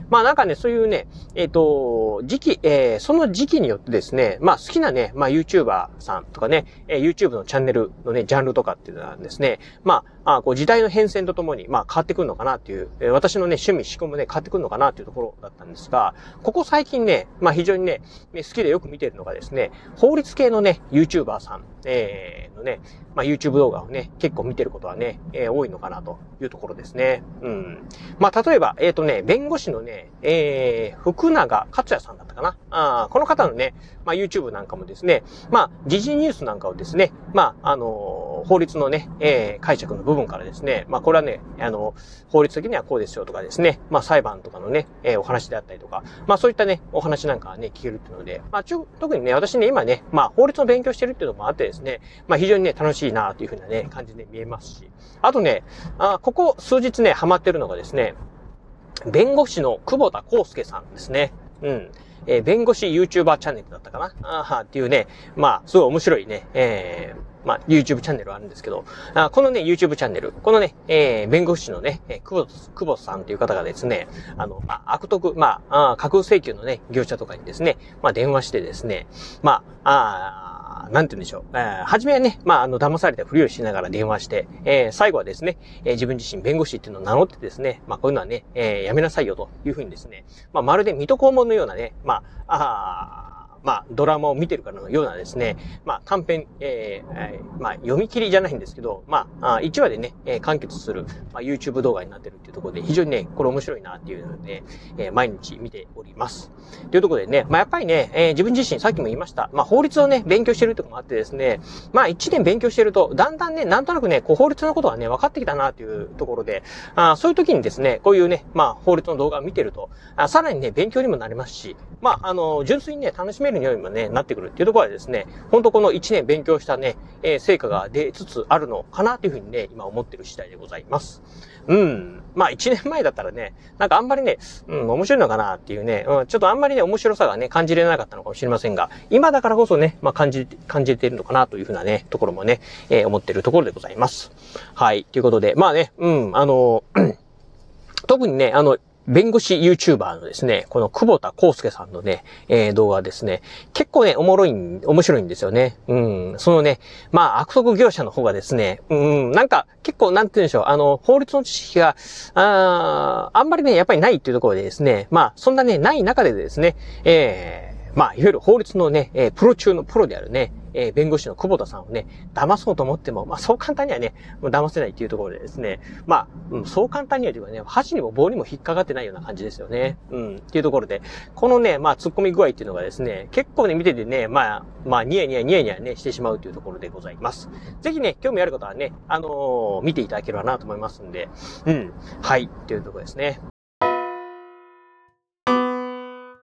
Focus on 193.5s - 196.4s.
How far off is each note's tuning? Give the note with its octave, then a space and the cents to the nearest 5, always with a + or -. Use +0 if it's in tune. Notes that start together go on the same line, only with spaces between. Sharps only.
F4 +30 B4 +0 E5 -45
B3 +20 D6 +0